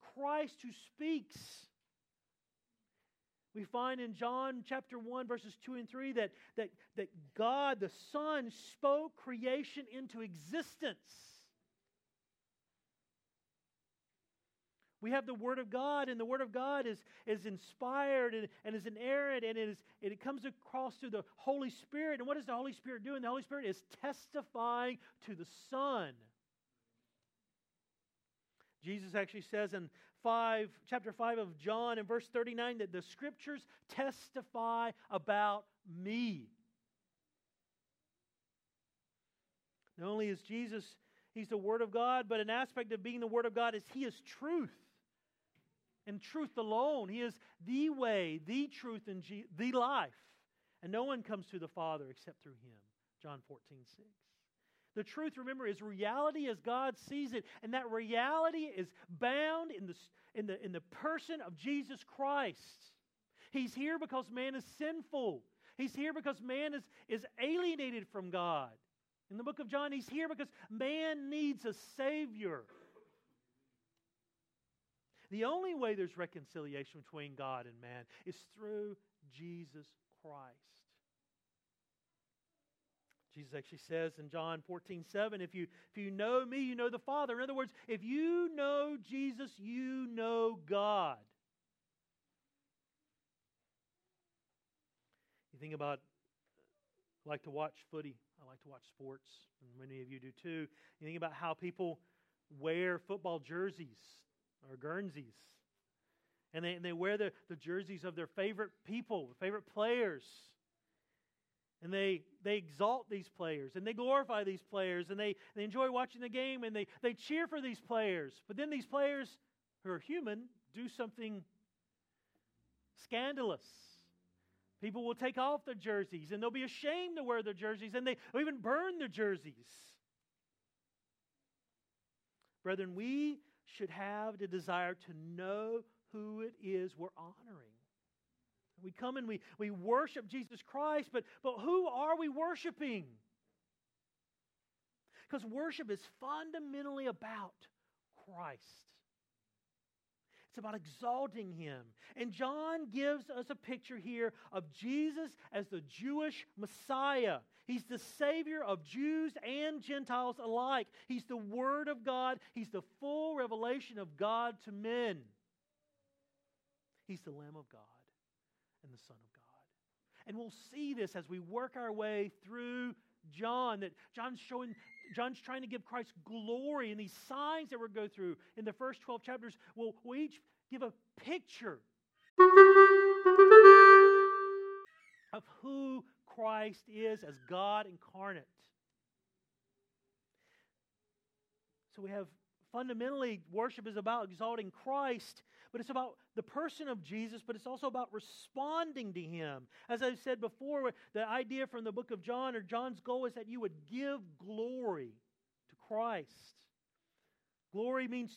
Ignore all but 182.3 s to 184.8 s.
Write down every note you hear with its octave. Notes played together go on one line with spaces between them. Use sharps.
F#4
G4
G4
F#4
G4
A4
G4